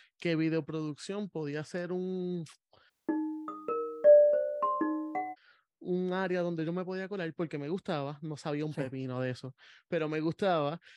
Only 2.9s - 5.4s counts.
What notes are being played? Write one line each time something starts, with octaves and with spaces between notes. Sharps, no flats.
D#4
D#6
A#4
D5
C5
C6
D#4
F#5